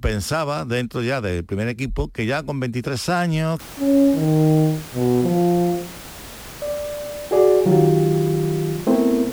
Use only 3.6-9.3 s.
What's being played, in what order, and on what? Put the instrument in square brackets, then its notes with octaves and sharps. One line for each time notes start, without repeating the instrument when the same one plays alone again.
[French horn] C#4
D#3
B2
F3
[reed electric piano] D5
F#4 G#4 D5
D#3 F#3 F4 G4
A3 B3 C4 E4 A#4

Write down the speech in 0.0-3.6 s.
pensaba dentro ya del primer equipo que ya con 23 años,